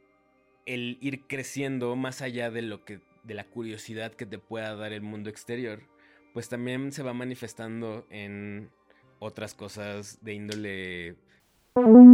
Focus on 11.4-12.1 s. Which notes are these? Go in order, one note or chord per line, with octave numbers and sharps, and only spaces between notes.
B3
A3
B3